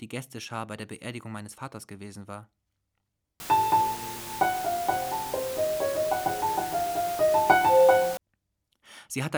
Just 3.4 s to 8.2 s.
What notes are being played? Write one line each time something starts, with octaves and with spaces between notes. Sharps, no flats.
A2 A5
A#2 A5
F#5
F5
C3 F#5
A5
C5
D#5
C#5
D#5
F#5
C#3 F#5
A5
D#3
F#5
F5
F5
D#5
A5
F#5
F3 A5
F#5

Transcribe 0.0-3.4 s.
die Gästeschar bei der Beerdigung meines Vaters gewesen war.